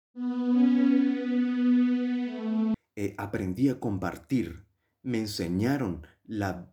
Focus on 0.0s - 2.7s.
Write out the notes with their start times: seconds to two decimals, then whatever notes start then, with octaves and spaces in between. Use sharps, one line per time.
0.14 B3
0.49 C#4
0.84 B3
2.25 A3